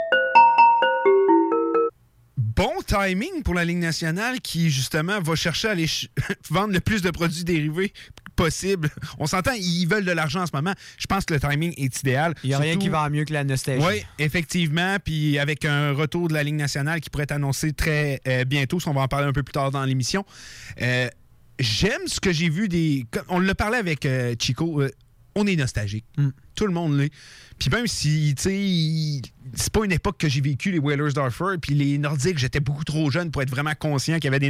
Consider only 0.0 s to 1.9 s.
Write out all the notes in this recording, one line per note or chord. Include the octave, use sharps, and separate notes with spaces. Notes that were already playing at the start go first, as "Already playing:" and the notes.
Already playing: E5
C5
A#5
A#5
C5
G4
E4
A#4
A#4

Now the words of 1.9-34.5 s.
Bon timing pour la Ligue nationale qui, justement, va chercher à aller ch- vendre le plus de produits dérivés possible. On s'entend, ils veulent de l'argent en ce moment. Je pense que le timing est idéal. Il n'y a rien qui va mieux que la nostalgie. Oui, effectivement. Puis avec un retour de la Ligue nationale qui pourrait être annoncé très euh, bientôt, ça, on va en parler un peu plus tard dans l'émission. Euh, J'aime ce que j'ai vu des. On l'a parlé avec euh, Chico. On est nostalgique. Tout le monde l'est. Puis même si, tu sais, c'est pas une époque que j'ai vécu les Whalers d'Arthur, puis les Nordiques, j'étais beaucoup trop jeune pour être vraiment conscient qu'il y avait des